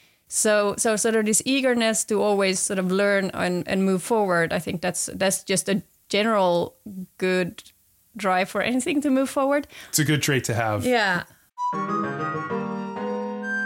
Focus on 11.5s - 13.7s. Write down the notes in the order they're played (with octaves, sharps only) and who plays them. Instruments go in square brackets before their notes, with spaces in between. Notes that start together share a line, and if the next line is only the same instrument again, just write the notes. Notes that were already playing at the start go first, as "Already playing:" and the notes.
[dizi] B5
[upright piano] D#3 G3 [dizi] C#6
[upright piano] E3 G#3 [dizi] D#6
[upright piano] C#3 [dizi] G6
[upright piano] D#3 [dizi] D#6
[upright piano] D#3 [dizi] C#6
[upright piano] G3 A#3 [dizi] A#5 B5
[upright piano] G#3 B3
[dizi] G6